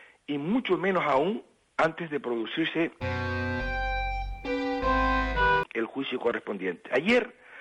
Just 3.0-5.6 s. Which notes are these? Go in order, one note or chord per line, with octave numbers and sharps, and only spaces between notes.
F#2 B2 C5
F#1 G5
C#4 G4 B4 G5
G#1 B3 C4 E4 C5
D#3 G3 G4 B4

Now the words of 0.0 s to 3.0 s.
y mucho menos aún antes de producirse